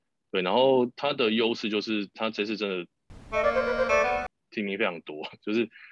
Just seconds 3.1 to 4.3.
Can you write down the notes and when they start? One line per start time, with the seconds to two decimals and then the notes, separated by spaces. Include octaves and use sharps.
3.32 A3 D#5
3.44 A#3 D5
3.55 C5
3.66 B4
3.78 C5
3.89 A3 D5
4.04 B3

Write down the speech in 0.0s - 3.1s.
对，然后他的优势就是他这次真的